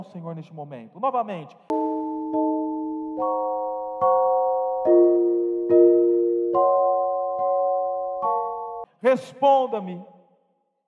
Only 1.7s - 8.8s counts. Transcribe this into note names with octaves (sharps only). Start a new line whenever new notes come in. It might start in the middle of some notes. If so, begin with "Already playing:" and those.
Already playing: D#4 A4 D#5 A5
D#4 A4 D#5 A5
C5 F#5 A#5 C#6
C5 F#5 A#5 C#6
F4 A#4 D#5
F4 A#4 D#5
C#5 F#5 C6
C#5 F#5 C6
A#4 F5 A5 C#6